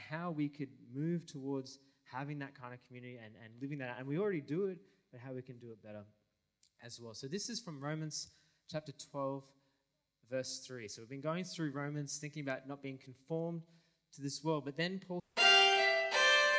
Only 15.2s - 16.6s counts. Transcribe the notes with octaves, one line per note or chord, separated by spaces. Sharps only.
G4 F5
E5
C5 D5